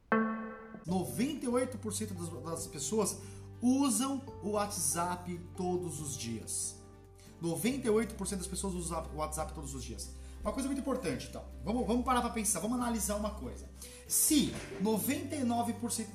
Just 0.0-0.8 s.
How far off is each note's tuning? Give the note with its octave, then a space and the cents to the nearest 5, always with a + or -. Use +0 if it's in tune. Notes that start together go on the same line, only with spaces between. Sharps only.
A3 +15 C5 -45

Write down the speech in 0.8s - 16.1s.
98% das pessoas usam o WhatsApp todos os dias. 98% das pessoas usam o WhatsApp todos os dias. Uma coisa muito importante, então. Vamos, vamos parar para pensar, vamos analisar uma coisa. Se 99%